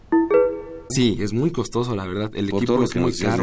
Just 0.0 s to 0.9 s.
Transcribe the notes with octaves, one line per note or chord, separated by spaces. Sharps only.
E4
G#4 B4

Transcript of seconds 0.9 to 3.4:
Sí, es muy costoso, la verdad. El Por equipo todo lo es que muy caro.